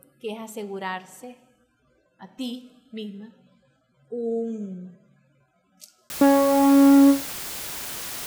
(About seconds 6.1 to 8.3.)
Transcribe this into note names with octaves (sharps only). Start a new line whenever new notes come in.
C#4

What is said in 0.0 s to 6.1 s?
que es asegurarse a ti misma un,